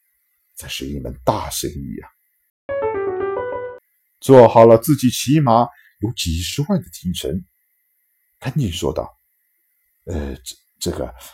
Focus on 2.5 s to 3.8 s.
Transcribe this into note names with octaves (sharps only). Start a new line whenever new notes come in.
C#5
A4
G4
F#4
G4
B4
B4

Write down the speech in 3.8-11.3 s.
做好了自己起码有几十万的提成。赶紧说道：“呃，这这个，